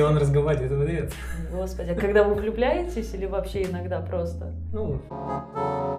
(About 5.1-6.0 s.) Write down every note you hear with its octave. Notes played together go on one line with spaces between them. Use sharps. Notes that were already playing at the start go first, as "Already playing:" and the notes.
Already playing: D2 C#3 F3
G#4
E2 C#3 F#3 A4